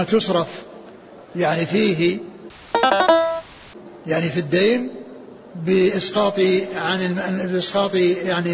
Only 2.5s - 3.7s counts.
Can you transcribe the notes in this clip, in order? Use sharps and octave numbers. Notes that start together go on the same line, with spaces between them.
A#4
C4
G3
F#4
E4